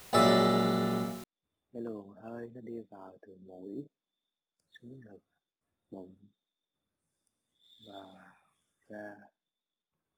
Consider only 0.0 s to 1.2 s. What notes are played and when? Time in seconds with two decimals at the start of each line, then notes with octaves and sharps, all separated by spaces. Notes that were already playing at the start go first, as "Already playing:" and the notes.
0.13 A#1 F#2 G#3 D5 E5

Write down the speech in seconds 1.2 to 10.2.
cái luồng hơi nó đi vào từ mũi xuống ngực, bụng và ra